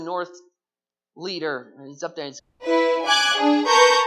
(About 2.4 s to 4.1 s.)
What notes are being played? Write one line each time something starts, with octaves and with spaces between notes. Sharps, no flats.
E4 B4
G#5 D6 F#6 G#6
D4 G#4
A#4 B4 A5 A#5 C#6 G6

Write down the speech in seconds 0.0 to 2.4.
North leader, and he's up there and he's